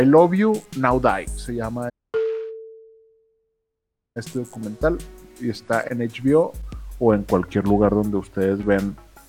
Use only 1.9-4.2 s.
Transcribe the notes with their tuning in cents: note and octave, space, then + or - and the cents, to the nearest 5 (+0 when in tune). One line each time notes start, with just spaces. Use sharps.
A4 +20